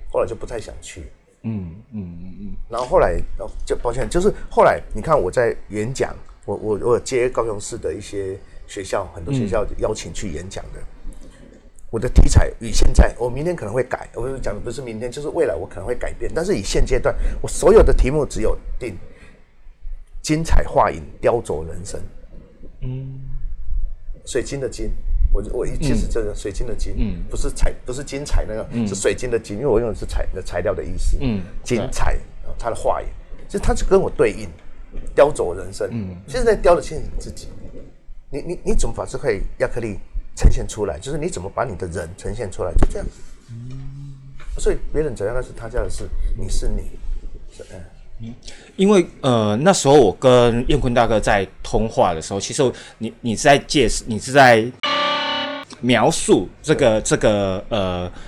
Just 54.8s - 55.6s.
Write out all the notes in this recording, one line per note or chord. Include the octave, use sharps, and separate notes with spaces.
C#4 D5